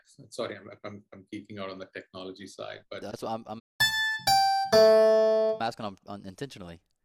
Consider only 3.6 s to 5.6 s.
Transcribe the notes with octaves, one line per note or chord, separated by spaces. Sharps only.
A5
G5
A3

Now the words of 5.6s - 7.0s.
asking on, on intentionally.